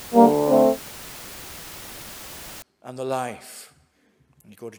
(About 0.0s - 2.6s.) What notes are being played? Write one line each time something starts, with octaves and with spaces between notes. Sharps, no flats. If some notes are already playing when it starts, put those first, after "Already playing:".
D2 D3 G3 A#3
A3 C4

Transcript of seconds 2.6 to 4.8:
and the life. And you go to